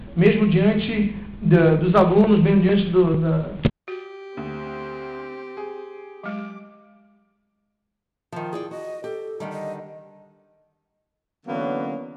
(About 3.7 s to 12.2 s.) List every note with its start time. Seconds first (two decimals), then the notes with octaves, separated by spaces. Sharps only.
3.88 F#4 G4
4.37 D2 C4
5.57 G#4
6.24 F#3 G#3 D6
8.32 D#3 F3
8.53 E4 G#4 D5 G5
8.71 F#4 D#5
9.04 G4 A4
9.40 D3 D#3 G3
9.52 D#5
11.46 D3 E3 F#3 A#3 B3 C#4